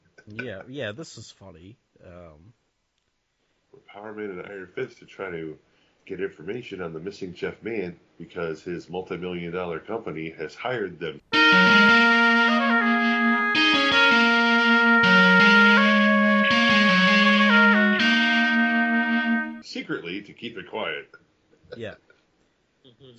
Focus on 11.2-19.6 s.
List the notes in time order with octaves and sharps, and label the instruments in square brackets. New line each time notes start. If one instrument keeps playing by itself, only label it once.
[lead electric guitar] D#4 [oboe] A#4
[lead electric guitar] F#3
A#3
G#3
A#3
[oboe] D#5
C#5
A#4
G#4
[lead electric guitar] D#4 [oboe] G#4
[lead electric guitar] C#4
[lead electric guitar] C#4 [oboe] A#4
[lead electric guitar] A#3
F#3
G#3
[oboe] C#5
[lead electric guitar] A#3
G#3
F#3
G#3
[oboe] C#5
C#5
A#4
F#4
[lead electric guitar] A#3 [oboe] D#4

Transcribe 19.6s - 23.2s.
secretly to keep it quiet. yeah, Mhm.